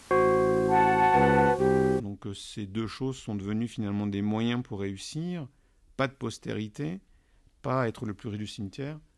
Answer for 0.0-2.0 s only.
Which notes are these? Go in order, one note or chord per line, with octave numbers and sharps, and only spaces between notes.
A1 F#4 C5
F#5 A5
C#2 B4
C2 G4